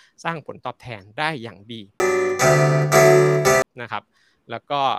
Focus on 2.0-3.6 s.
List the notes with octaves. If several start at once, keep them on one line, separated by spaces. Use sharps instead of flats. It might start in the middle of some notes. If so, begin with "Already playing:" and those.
Already playing: G2 F#3 B3 D4
D2 C3 G3 B3
D2 D3 F#3 B3 E4
C3 G3 B3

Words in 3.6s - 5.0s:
นะครับแล้วก็